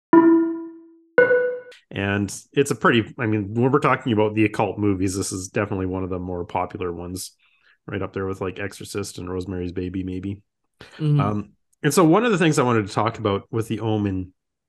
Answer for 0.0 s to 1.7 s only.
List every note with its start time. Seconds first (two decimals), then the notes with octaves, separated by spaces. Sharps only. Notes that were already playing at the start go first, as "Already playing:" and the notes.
0.13 E4
1.18 B4